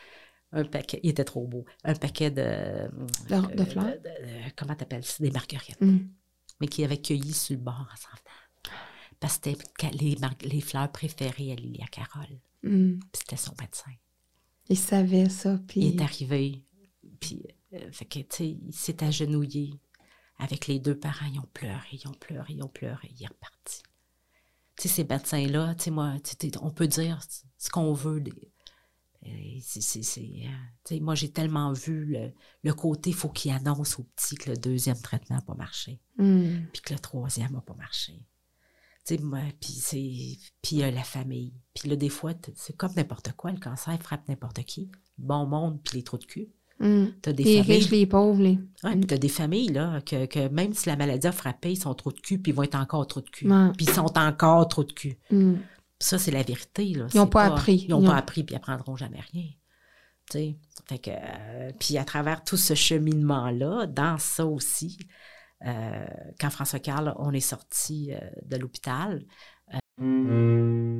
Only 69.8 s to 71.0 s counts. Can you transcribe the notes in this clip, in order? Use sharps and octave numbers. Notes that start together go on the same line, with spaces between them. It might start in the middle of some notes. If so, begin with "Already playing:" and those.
C3
A#2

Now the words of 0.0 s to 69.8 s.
Un paquet, il était trop beau. Un paquet de. De, fleurs? Euh, comment t'appelles ça? Des marguerites. Mm. Mais qui avait cueilli sur le bord en s'en venant. Parce que c'était les, les, fleurs préférées à Lilia Carole. Mm. c'était son médecin. Il savait ça. Puis... Il est arrivé. Puis, euh, fait que, tu sais, il s'est agenouillé avec les deux parents. Ils ont pleuré, ils ont pleuré, ils ont pleuré. Il est reparti ces médecins-là, tu sais, moi, on peut dire ce qu'on veut. C'est, moi, j'ai tellement vu le, côté, il faut qu'il annonce au petit que le deuxième traitement n'a pas marché, hmm. puis que le troisième n'a pas marché. Puis c'est puis la famille. Puis là, des fois, c'est comme n'importe quoi, le cancer frappe n'importe qui. Bon monde, puis les trous de cul. Mm. des les riches, les pauvres. Les... Ouais, mm. tu as des familles là, que, même si la maladie a frappé, ils sont trop de cul, puis ils vont être encore trop de cul. Puis ils sont encore trop de cul. Mm. Ça, c'est la vérité. Là. Ils n'ont pas, appris. Ils n'ont pas appris, puis ils apprendront jamais rien. Fait que, euh, puis à travers tout ce cheminement-là, dans ça aussi, euh, quand François Carl, on est sorti euh, de l'hôpital,